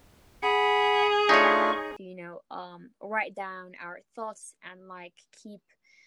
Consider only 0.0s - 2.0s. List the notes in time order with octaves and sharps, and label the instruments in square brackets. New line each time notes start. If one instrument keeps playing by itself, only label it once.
[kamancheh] G#4 [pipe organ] F#5 [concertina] B5
[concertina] A3 D4 F4 [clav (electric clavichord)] D#4 C#5 [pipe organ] C#6